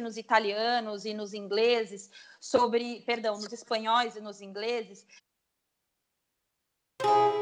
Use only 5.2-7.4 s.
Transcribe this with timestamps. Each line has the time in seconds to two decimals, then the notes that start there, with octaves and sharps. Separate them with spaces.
7.00 C5
7.04 G#4
7.08 E4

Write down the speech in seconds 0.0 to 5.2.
nos italianos e nos ingleses, sobre, perdão, nos espanhóis e nos ingleses,